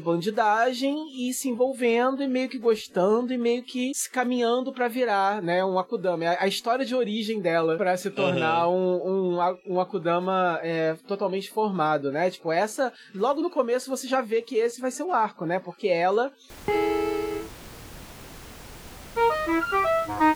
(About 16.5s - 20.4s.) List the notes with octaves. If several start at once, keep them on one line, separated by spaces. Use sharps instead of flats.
E4 G#4 A4
A#4
D#5
E4
F6
G4
E5
G#2
D#4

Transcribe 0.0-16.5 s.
bandidagem e se desenvolvendo e meio que gostando e meio que se caminhando pra virar, né, um Akudama. A, a história de origem dela pra se tornar um, um, a- um Akudama é, totalmente formado, né? Tipo, essa, logo no começo você já vê que esse vai ser o arco, né? Porque ela